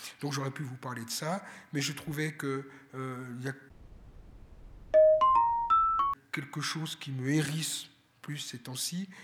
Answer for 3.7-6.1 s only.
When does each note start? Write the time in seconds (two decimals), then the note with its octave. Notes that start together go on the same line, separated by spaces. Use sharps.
4.94 D#5
5.21 C6
5.35 A#5
5.70 E6
5.99 C#6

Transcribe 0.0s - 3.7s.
Donc j'aurais pu vous parler de ça, mais je trouvais qu'il y a